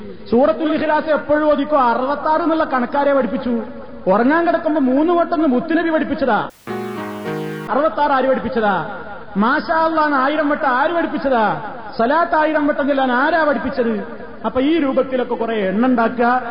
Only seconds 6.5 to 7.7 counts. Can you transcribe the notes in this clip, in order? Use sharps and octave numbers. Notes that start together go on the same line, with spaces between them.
A#2 G#3 F#4
G#2 G#3 D#4 F#4
D#3 G#3 F#4 A#4